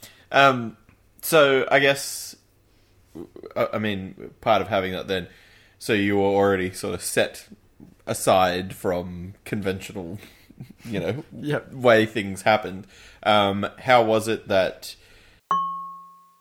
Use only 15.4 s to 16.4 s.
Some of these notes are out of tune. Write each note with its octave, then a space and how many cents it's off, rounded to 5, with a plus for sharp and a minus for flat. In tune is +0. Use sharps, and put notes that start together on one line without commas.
C#6 -30